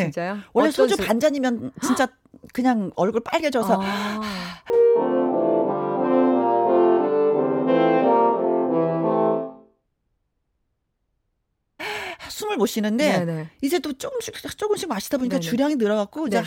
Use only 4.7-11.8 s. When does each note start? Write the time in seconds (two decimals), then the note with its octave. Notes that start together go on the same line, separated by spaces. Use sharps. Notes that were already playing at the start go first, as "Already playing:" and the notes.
Already playing: G4 A#4
4.96 D3 F3 A3 C4
5.29 F2 C3 E3 A3 D4
5.63 F2 D3 G3
5.97 D3 F3 C4
6.30 A#2 G3 A#3
6.64 C3 F3 A3 C4 F4
6.97 D3 G3 D4 A4
7.31 E2 D3 G3 C4 G4
7.64 F2 E3 A3 C4
7.98 F2 C3 G3 A#3
8.32 C3 F3 A3 C4
8.65 E2 C3 E3
8.98 C3 E3 A3 C4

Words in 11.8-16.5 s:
숨을 못 쉬는데 네네. 이제 또 조금씩 조금씩 마시다 보니까 네네. 주량이 늘어갖고 이제 네.